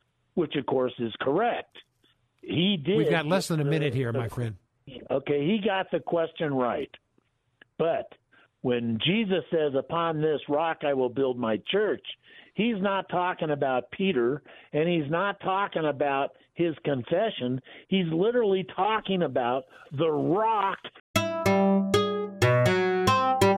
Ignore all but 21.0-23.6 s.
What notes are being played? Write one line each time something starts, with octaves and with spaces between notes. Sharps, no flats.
E4
G3
G#4
B2
F#3
C4
G3